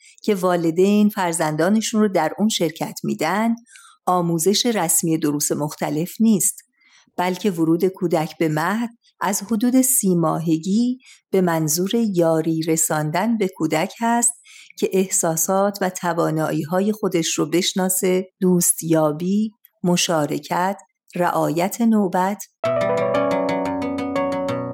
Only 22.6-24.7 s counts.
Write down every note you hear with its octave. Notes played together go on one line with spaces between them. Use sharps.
B2 E5
G3 D5
B4
G3 C#5
C#4 D5
F#3
F#3
F#2
B3
B3
F#3 C#5
F#3
B2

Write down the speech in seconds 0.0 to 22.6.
که والدین فرزندانشون رو در اون شرکت میدن آموزش رسمی دروس مختلف نیست بلکه ورود کودک به مهد از حدود سی ماهگی به منظور یاری رساندن به کودک هست که احساسات و توانایی های خودش رو بشناسه دوستیابی، مشارکت، رعایت نوبت،